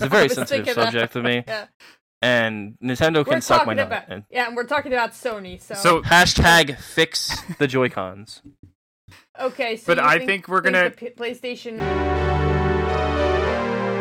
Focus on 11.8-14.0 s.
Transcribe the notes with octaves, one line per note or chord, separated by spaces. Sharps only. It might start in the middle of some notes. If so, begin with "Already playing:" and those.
Already playing: D#2 D3 G3 F#4
A4
D#5
D5
A#2 G3 A#3 C5